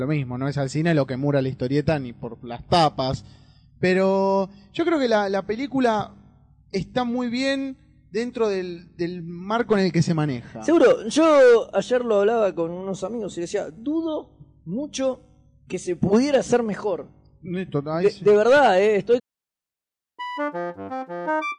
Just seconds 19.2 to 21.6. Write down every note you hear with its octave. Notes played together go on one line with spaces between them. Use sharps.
B5
D4
F3
G2
C4
F3
D#4
D6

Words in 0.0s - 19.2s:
lo mismo, no es al cine lo que mura la historieta ni por las tapas. Pero yo creo que la, la película está muy bien dentro del, del marco en el que se maneja. Seguro, yo ayer lo hablaba con unos amigos y decía, dudo mucho que se pudiera hacer mejor. De, sí. de verdad, eh, estoy